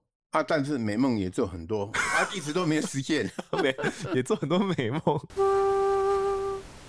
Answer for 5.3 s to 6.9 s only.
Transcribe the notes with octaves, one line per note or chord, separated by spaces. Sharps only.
G4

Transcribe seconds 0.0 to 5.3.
啊，但是美梦也做很多 啊，一直都没有实现，没也做很多美梦。